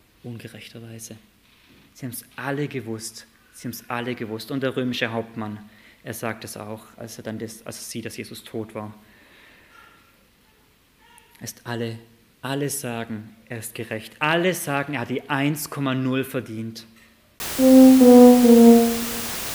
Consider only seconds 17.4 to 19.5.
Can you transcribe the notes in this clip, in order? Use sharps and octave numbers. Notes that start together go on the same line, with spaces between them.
C4
B3
A#3